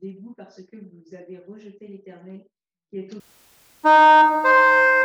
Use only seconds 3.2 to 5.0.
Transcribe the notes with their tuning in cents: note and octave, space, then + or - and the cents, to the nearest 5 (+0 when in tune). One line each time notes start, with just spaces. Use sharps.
D#4 -10
C5 +0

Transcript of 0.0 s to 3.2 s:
dégoût parce que vous avez rejeté l'Éternel qui est au